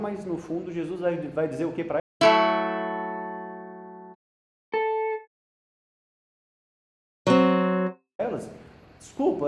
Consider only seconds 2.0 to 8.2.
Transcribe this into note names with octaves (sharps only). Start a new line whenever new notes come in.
F#3 A3 E4
A4
F#3 C4